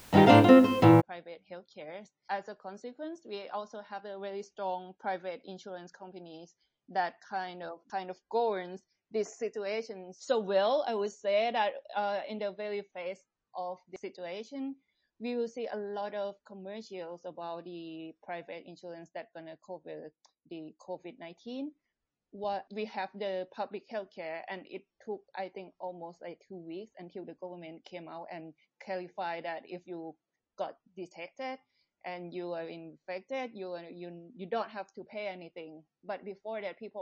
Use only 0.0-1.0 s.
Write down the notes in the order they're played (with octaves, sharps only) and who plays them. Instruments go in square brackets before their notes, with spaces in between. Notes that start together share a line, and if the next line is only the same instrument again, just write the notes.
[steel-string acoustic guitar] G2 D#3 D#4 F4 G4
A2 D4 A#4 C5 F5 A#5
C4 F4
C5
A#2 E3